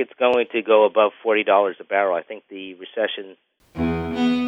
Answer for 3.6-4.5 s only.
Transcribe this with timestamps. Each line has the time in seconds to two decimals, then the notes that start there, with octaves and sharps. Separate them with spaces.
3.75 E2
4.14 B3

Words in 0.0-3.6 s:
it's going to go above forty dollars a barrel. I think the recession